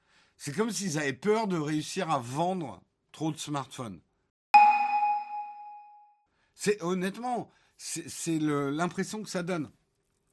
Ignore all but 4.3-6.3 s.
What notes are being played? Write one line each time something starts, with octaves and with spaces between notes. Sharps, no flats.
G#5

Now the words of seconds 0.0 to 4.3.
C'est comme s'ils avaient peur de réussir à vendre trop de smartphones.